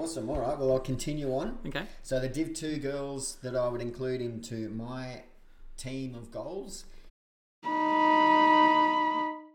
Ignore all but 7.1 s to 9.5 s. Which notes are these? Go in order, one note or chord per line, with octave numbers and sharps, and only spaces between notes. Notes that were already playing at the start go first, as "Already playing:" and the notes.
D#4 B5